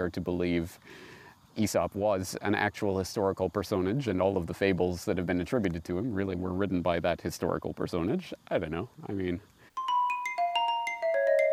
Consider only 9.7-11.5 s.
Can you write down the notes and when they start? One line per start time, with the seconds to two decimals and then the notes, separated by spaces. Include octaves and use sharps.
9.77 C6
9.88 B5
10.10 D#7
10.26 C7
10.38 F5
10.56 A#5
10.68 A#5
10.87 C7
11.02 E5
11.14 C#5
11.27 D#5
11.39 C7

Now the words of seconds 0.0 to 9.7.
are to believe Aesop was an actual historical personage, and all of the fables that have been attributed to him really were written by that historical personage. I don't know. I mean,